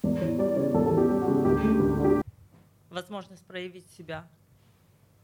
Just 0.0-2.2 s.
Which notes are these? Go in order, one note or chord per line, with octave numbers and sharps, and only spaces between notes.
E2 D5
E3 C#5
G3 D5
C#3 C#5
E2 A4
A4
E3
G4
G3
F#4
C#3
D2 G4
A3
D2
D3
G4